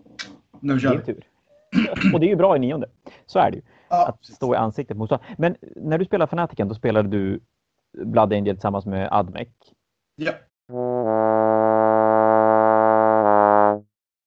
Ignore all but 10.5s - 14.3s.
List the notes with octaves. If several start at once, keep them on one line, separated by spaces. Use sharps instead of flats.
B2
A2
G#2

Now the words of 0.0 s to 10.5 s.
nu kör vi. Tur. Och det är ju bra i nionde. Så är det ju. Ja, att stå i ansiktet mot Men när du spelade Fanatiken, då spelade du Blood Angel tillsammans med Admec. Ja.